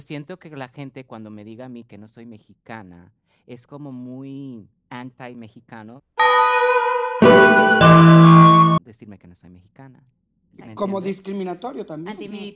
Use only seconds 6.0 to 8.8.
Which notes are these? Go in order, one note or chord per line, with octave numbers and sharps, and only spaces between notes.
B4 A5 D#6 A#6
A3 G4 B4 F#6
E3 D#5 C6 D6
C#6